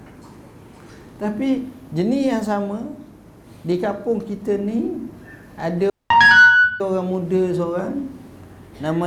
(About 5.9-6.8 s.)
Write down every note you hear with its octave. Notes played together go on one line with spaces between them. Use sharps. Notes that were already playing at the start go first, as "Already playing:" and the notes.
A#5
G#6
F#6